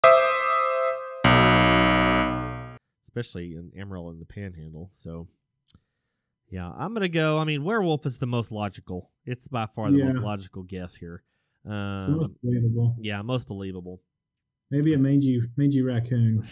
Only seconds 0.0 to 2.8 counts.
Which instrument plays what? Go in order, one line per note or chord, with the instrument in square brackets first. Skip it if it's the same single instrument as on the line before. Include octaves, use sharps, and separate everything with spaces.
[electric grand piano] C5 E5 D6 D#6
B1